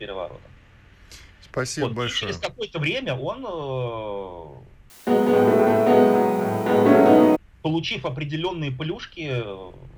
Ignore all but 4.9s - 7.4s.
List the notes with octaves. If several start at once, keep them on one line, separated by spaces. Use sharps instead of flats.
F#3 G#3 B3
G#3 B3
A2
A3
A2
A3
F#3 G#3 B3
F#3
A2
A2 G#3 B3
A3 C#4
F#3
B3 D#4
F#3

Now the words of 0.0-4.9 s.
переворотом. Спасибо вот. большое. И через какое-то время он, э,